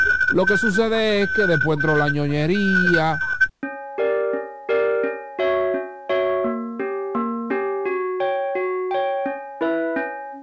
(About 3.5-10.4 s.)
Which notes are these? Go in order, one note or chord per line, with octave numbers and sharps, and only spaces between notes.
C#4
G4 A#4 D5
C#4
G4 A#4 D5
C#4
F#4 C#5 E5
C#4
F#4 C#5 E5
A#3
C#4 G4
A#3
C#4 G4
F#4
C#5 G5
F#4
C#5 G5
C#4
E4 B4 E5
C#4